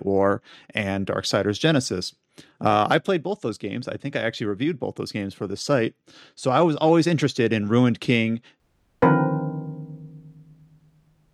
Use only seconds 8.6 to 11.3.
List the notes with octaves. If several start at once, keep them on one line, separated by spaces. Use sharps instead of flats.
D3 D#3 F3 C4 A#4 B4